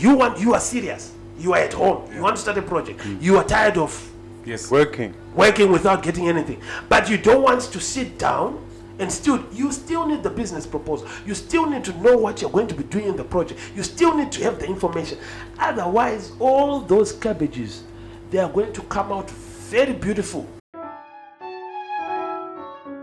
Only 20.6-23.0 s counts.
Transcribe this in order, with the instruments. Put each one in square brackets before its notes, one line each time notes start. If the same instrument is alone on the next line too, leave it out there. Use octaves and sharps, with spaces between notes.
[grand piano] E4
[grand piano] D4 [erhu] G#5
[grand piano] F#4 [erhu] A5
[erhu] G#5
[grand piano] E4
F#4
E4
[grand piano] D4 [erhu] C#5
[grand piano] C#4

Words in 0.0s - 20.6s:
You want, you are serious. You are at home. You want to start a project. Mm. You are tired of Yes. Working. working without getting anything. But you don't want to sit down and still you still need the business proposal. You still need to know what you're going to be doing in the project. You still need to have the information. Otherwise, all those cabbages they are going to come out very beautiful